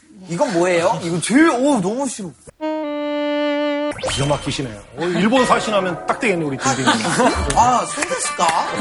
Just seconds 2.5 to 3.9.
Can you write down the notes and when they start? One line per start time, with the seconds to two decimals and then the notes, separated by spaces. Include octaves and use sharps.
2.62 D#4
2.84 D4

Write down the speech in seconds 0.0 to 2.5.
이건 뭐예요? 이거 제일, 어 너무 싫어.